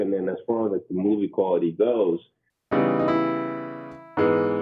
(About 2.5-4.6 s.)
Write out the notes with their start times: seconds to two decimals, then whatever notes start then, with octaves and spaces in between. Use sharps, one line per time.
2.71 C#3 E3 G3 B3 D#4
2.99 D#4
3.08 E4
4.17 G#2 E3 G#3 B3